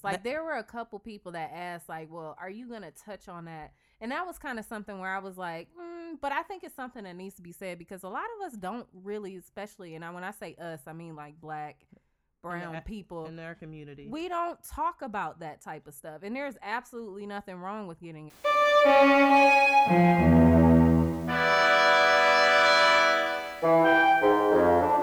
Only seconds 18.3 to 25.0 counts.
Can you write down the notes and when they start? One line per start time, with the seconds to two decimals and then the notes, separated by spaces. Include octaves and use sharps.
18.45 D5
18.87 C#4
19.31 G#5
19.87 F3
20.22 E2
21.29 G3 B3 E4 G#4 B4 D5
23.63 E3
23.84 G5
24.22 G#2
24.52 F2
24.82 D4